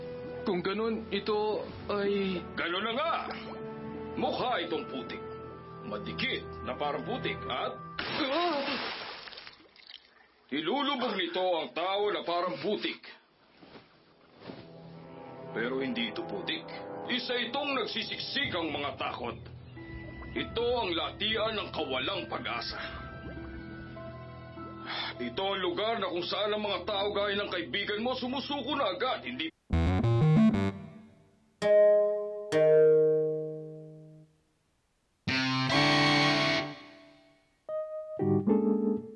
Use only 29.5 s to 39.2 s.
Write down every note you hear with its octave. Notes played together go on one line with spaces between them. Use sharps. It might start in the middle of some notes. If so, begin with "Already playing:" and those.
E2
F#2
A#2
D#3
A3
G2
G#3
D#3
C3
D3 E4 G4 C#6 G6
D#5
G#2 D3 G3 D#4 F#4 G4
G#3 A#3 C#4 D4 G#4 A4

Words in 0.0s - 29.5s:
Kung ganun, ito ay... Gano'n na nga! Mukha itong putik. Madikit na parang putik at Ah! Ilulubog nito ang tao na parang putik. Pero hindi ito putik. Isa itong nagsisiksik ang mga takot. Ito ang latian ng kawalang pag-asa. Ito ang lugar na kung saan ang mga tao gaya ng kaibigan mo sumusuko na agad, hindi